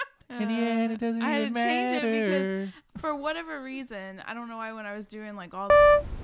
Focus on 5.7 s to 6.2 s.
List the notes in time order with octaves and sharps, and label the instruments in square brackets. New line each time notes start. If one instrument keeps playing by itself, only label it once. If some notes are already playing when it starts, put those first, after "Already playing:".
Already playing: [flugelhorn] D5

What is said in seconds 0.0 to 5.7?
in the end, it doesn't I had to change matter. it because for whatever reason, I don't know why when I was doing like all